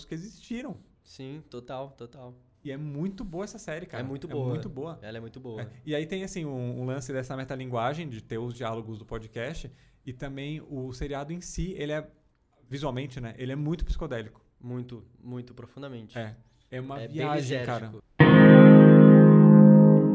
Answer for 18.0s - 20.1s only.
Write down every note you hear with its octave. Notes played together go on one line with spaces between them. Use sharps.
D#3 F3 G#3 C4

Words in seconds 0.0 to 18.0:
que existiram. Sim, total, total. E é muito boa essa série, cara. é muito boa. É muito boa. Ela é muito boa. É. E aí tem assim um, um lance dessa metalinguagem de ter os diálogos do podcast e também o seriado em si, ele é visualmente, né? Ele é muito psicodélico. Muito, muito profundamente. É. É uma é viagem, cara.